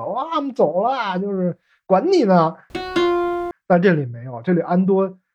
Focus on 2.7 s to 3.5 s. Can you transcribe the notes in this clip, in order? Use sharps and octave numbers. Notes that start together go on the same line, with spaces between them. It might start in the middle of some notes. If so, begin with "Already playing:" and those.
F#4
F4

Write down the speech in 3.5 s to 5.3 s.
但这里没有，这里安多